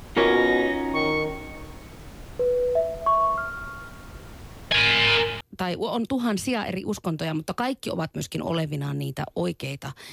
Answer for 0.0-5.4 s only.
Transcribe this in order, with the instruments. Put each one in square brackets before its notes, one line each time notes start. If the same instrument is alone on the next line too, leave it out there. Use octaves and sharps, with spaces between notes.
[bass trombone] B2 [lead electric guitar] C#4 D#4 [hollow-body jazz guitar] F4 A#4 C#5 [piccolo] A#6
[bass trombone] D#3 [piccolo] C#6
[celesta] B4
E5
C#6
F6
[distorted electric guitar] A#4 G#5